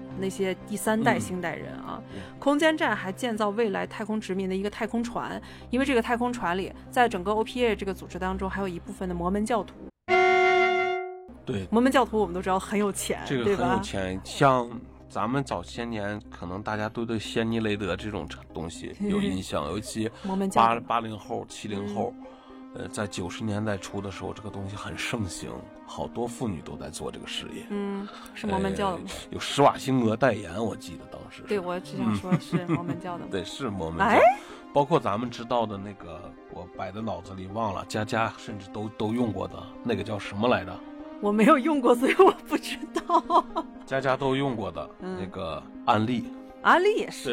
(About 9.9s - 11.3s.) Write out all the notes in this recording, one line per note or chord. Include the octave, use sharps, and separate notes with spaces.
F#4 F5